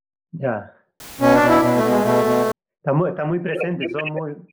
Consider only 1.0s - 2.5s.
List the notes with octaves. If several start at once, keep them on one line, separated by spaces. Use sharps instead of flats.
B2 C#4
D4
B2
E4
B2
A3
B2
G#3
B2 A3
B2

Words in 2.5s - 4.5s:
Está muy, está muy presente, son muy,